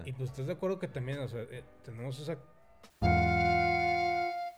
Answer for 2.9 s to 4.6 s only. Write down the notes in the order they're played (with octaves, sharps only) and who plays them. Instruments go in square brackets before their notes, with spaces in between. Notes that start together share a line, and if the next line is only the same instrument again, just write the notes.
[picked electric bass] E2 G#2 [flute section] F4 F#5 [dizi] F5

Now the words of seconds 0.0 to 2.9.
Y pues estás de acuerdo que también, o sea, eh, tenemos esa,